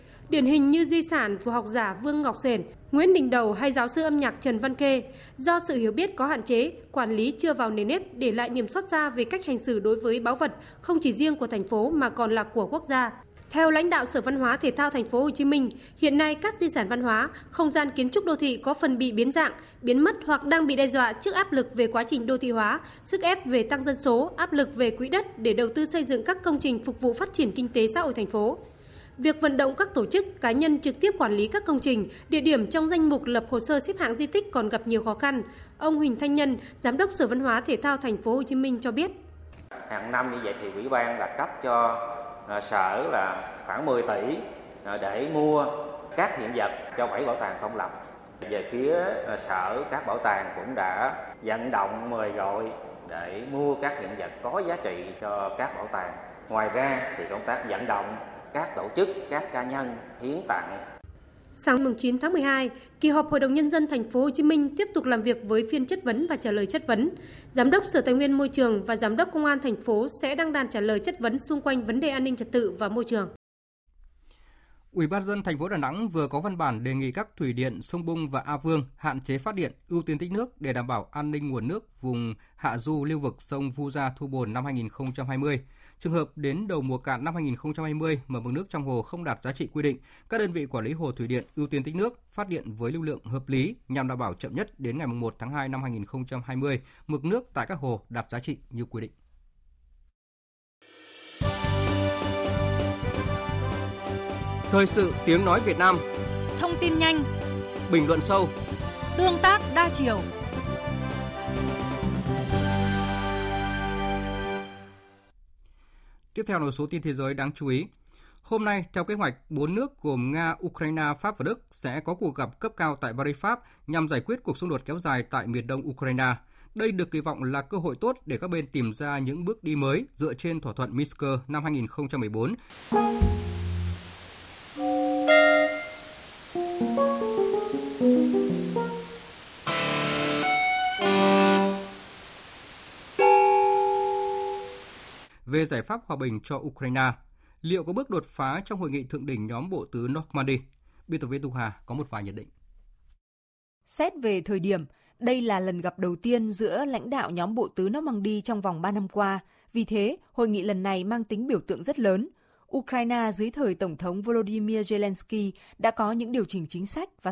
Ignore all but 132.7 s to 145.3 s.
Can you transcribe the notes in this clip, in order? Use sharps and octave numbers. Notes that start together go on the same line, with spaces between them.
A#3 G#4 G#5
F2
D4 C5 F#5
D#5 F5 A#6
F4
A#3
C#5
A4
G4
G#4
C#4
B3
D#4
G4
F3
A#4
D3 E4
F#5
G3 D4 F4
G4 B4 G#5 A5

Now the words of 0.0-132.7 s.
Điển hình như di sản của học giả Vương Ngọc Sển, Nguyễn Đình Đầu hay giáo sư âm nhạc Trần Văn Khê, do sự hiểu biết có hạn chế, quản lý chưa vào nền nếp để lại niềm xót xa về cách hành xử đối với báu vật không chỉ riêng của thành phố mà còn là của quốc gia. Theo lãnh đạo Sở Văn hóa Thể thao Thành phố Hồ Chí Minh, hiện nay các di sản văn hóa, không gian kiến trúc đô thị có phần bị biến dạng, biến mất hoặc đang bị đe dọa trước áp lực về quá trình đô thị hóa, sức ép về tăng dân số, áp lực về quỹ đất để đầu tư xây dựng các công trình phục vụ phát triển kinh tế xã hội thành phố. Việc vận động các tổ chức, cá nhân trực tiếp quản lý các công trình, địa điểm trong danh mục lập hồ sơ xếp hạng di tích còn gặp nhiều khó khăn. Ông Huỳnh Thanh Nhân, Giám đốc Sở Văn hóa Thể thao Thành phố Hồ Chí Minh cho biết Hàng năm như vậy thì ủy ban là cấp cho à, sở là khoảng 10 tỷ à, để mua các hiện vật cho bảy bảo tàng công lập. Về phía à, sở các bảo tàng cũng đã vận động mời gọi để mua các hiện vật có giá trị cho các bảo tàng. Ngoài ra thì công tác vận động các tổ chức, các cá nhân hiến tặng Sáng 9 tháng 12, kỳ họp Hội đồng nhân dân thành phố Hồ Chí Minh tiếp tục làm việc với phiên chất vấn và trả lời chất vấn. Giám đốc Sở Tài nguyên Môi trường và Giám đốc Công an thành phố sẽ đăng đàn trả lời chất vấn xung quanh vấn đề an ninh trật tự và môi trường. Ủy ban dân thành phố Đà Nẵng vừa có văn bản đề nghị các thủy điện sông Bung và A Vương hạn chế phát điện, ưu tiên tích nước để đảm bảo an ninh nguồn nước vùng hạ du lưu vực sông Vu Gia Thu Bồn năm 2020. Trường hợp đến đầu mùa cạn năm 2020 mà mực nước trong hồ không đạt giá trị quy định, các đơn vị quản lý hồ thủy điện ưu tiên tích nước, phát điện với lưu lượng hợp lý nhằm đảm bảo chậm nhất đến ngày 1 tháng 2 năm 2020 mực nước tại các hồ đạt giá trị như quy định. Thời sự tiếng nói Việt Nam Thông tin nhanh Bình luận sâu Tương tác đa chiều Tiếp theo là số tin thế giới đáng chú ý. Hôm nay, theo kế hoạch, bốn nước gồm Nga, Ukraine, Pháp và Đức sẽ có cuộc gặp cấp cao tại Paris, Pháp nhằm giải quyết cuộc xung đột kéo dài tại miền đông Ukraine. Đây được kỳ vọng là cơ hội tốt để các bên tìm ra những bước đi mới dựa trên thỏa thuận Minsk năm 2014